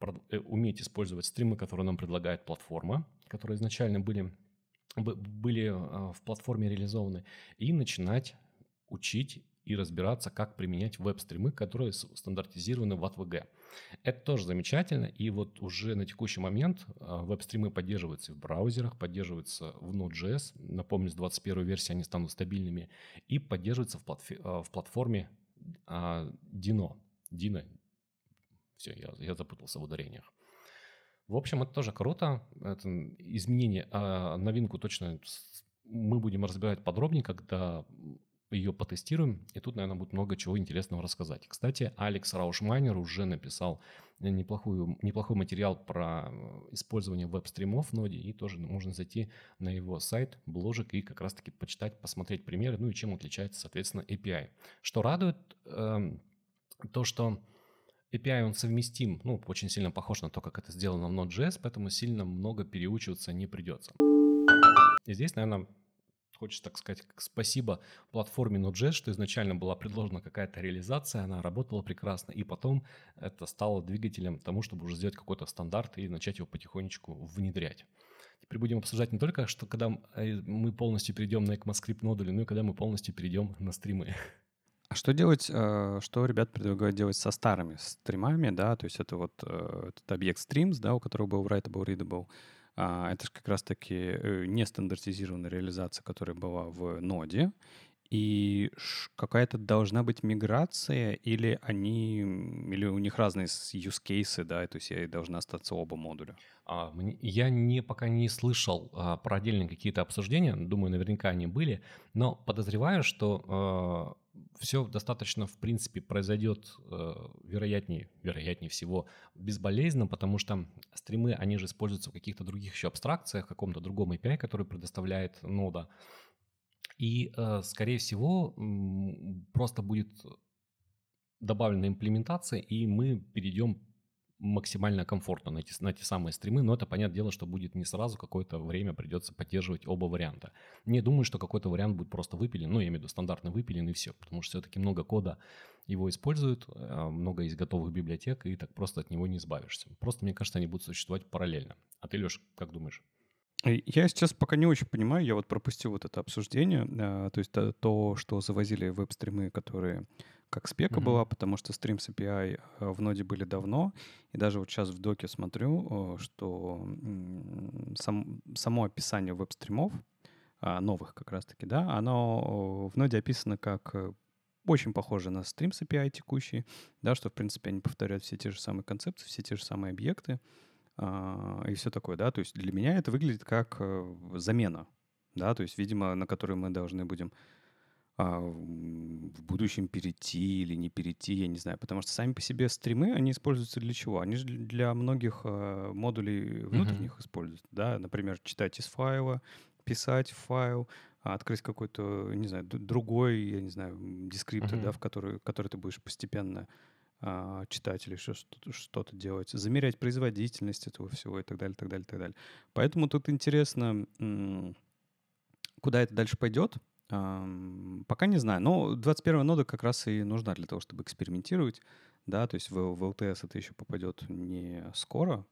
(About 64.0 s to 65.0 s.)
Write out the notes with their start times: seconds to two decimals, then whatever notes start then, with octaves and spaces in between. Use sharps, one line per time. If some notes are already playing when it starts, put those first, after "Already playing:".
Already playing: D4 A4
64.48 F#6
64.63 E6
64.76 D6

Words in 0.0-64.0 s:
э, уметь использовать стримы, которые нам предлагает платформа, которые изначально были были а, в платформе реализованы, и начинать учить и разбираться, как применять веб-стримы, которые стандартизированы в ATVG. Это тоже замечательно, и вот уже на текущий момент а, веб-стримы поддерживаются в браузерах, поддерживаются в Node.js, напомню, с 21 версии они станут стабильными, и поддерживаются в, платфи- в платформе Dino. Dino. Все, я, я запутался в ударениях. В общем, это тоже круто. Это изменение, а новинку точно мы будем разбирать подробнее, когда ее потестируем, и тут, наверное, будет много чего интересного рассказать. Кстати, Алекс Раушмайнер уже написал неплохую, неплохой материал про использование веб-стримов в ноде, и тоже можно зайти на его сайт, бложек, и как раз-таки почитать, посмотреть примеры, ну и чем отличается, соответственно, API. Что радует, э, то, что API он совместим, ну, очень сильно похож на то, как это сделано в Node.js, поэтому сильно много переучиваться не придется.